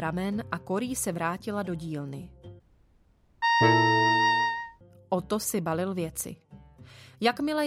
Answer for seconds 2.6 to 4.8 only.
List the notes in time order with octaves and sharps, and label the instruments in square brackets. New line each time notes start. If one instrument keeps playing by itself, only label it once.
[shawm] A#5
[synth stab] A#2 E4 A4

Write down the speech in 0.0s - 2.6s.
ramen a Korí se vrátila do dílny.